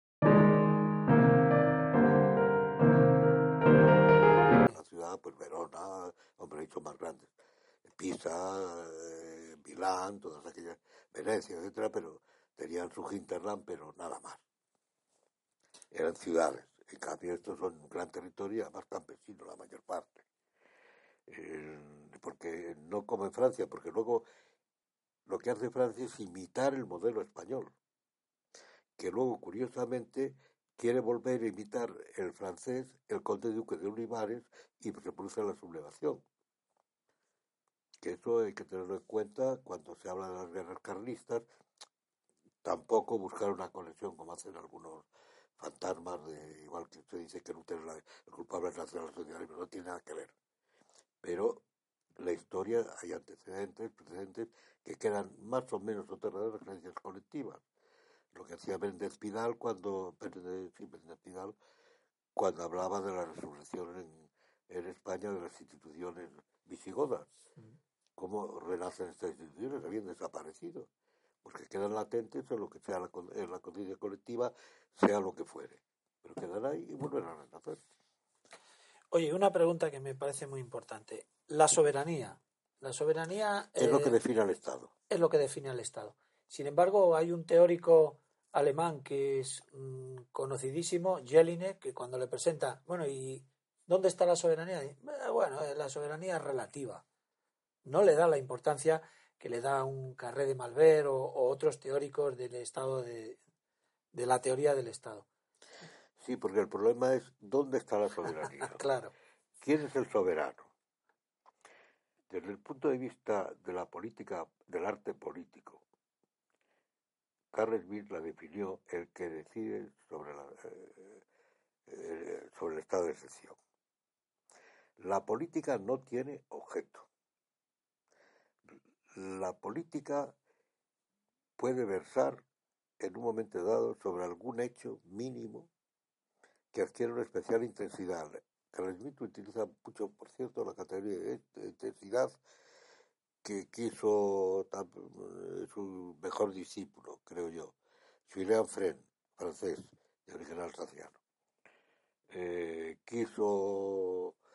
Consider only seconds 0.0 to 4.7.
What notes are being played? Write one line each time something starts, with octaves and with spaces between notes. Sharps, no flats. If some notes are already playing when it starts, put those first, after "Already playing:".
D#3 G#3 D5
C3 D#3 A#3
D5
D3 G3 A#3 C5
A#4
C3 D#3 A#3 C5
A#4
A#4
D#3 G3 A#3 C5
A#4
A#4
G#4
F4
C3 G3 A#3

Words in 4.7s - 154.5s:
en la ciudad, pues Verona, hombre, hizo más grandes. Pisa, eh, Milán, todas aquellas, Venecia, etcétera, pero tenían su hinterland, pero nada más. Eran ciudades. En cambio, estos son un gran territorio, además campesinos la mayor parte. Eh, porque no como en Francia, porque luego lo que hace Francia es imitar el modelo español, que luego, curiosamente, quiere volver a imitar el francés, el conde duque de Olivares, y se produce la sublevación. Que eso hay que tenerlo en cuenta cuando se habla de las guerras carlistas, tampoco buscar una conexión como hacen algunos fantasmas, de, igual que usted dice que Lutero es la- el culpable del nacionalsocialismo, no tiene nada que ver. Pero la historia hay antecedentes, precedentes, que quedan más o menos soterrados en las creencias colectivas. Lo que hacía Méndez Pidal cuando, Méndez, sí, Pidal, cuando hablaba de la resurrección en España de las instituciones visigodas. Cómo renacen estas instituciones, habían desaparecido. Porque quedan latentes en lo que sea la, en la conciencia colectiva, sea lo que fuere. Pero quedan ahí y vuelven a renacer. Oye, una pregunta que me parece muy importante. La soberanía. La soberanía Es lo eh, que define al Estado. es lo que define al Estado. Sin embargo, hay un teórico alemán que es mm, conocidísimo, Jelinek, que cuando le presenta, bueno, ¿y dónde está la soberanía? "Eh, Bueno, eh, la soberanía es relativa. No le da la importancia que le da un Carré de Malver o, o otros teóricos del Estado de, de la teoría del Estado. Sí, porque el problema es dónde está la soberanía. Claro. ¿Quién es el soberano? Desde el punto de vista de la política, del arte político, Carl Smith la definió el que decide sobre, la, eh, eh, sobre el estado de excepción. La política no tiene objeto. La política puede versar en un momento dado sobre algún hecho mínimo que adquiere una especial intensidad. Carl Smith utiliza mucho, por cierto, la categoría de intensidad que quiso eh, su mejor discípulo, creo yo, Julien Fren, francés, de origen alsaciano. Eh, quiso